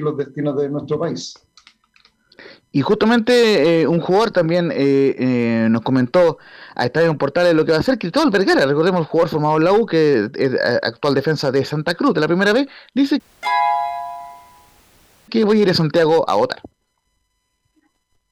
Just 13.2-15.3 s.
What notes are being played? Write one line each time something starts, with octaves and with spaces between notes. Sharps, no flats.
F5 G#5 B5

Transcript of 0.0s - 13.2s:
los destinos de nuestro país. Y justamente eh, un jugador también eh, eh, nos comentó a Estadio Portales lo que va a hacer Cristóbal Vergara, recordemos el jugador formado en la U, que es eh, actual defensa de Santa Cruz, de la primera vez, dice